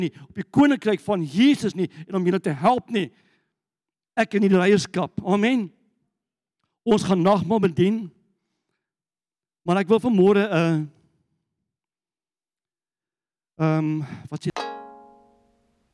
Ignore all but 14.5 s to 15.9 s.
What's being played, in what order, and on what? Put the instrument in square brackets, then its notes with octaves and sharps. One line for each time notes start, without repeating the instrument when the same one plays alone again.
[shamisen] G#3 A#3 C#4